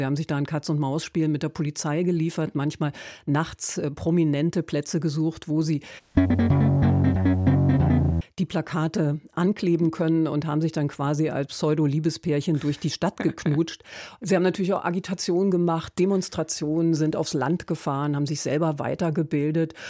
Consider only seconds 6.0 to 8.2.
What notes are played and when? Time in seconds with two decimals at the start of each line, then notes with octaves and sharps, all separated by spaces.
6.17 F#2 C#4
6.30 B3
6.39 A#3
6.50 C#3
6.60 A3
6.82 F#2 A#3
7.04 C4
7.14 F#2
7.25 C#4
7.47 C#3 C4
7.69 C4
7.79 E2
7.90 B3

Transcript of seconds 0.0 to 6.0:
Sie haben sich da ein Katz-und-Maus-Spiel mit der Polizei geliefert, manchmal nachts äh, prominente Plätze gesucht, wo sie